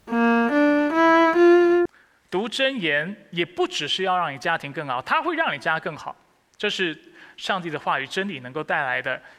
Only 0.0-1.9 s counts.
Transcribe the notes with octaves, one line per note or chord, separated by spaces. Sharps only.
A#3
D4
E4
F4